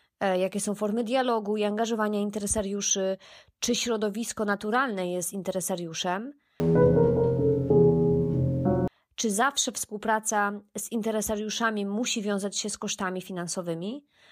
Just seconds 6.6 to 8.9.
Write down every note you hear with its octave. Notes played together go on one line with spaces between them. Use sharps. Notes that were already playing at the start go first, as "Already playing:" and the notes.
Already playing: E2
F1 B4
A#4
F1
A#4
C#3 A4
E2 G#4
F1
F1
F#3 F4